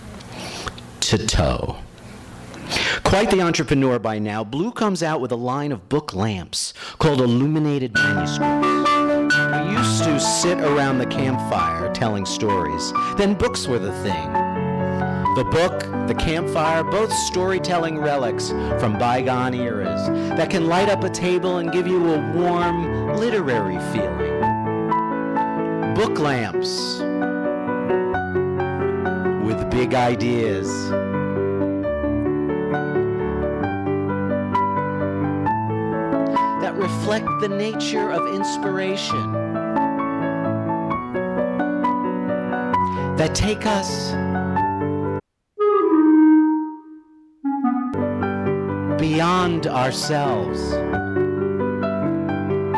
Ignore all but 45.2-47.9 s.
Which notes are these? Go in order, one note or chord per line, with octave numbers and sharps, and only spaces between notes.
G#4
G4
E4
D#4
C#4
B3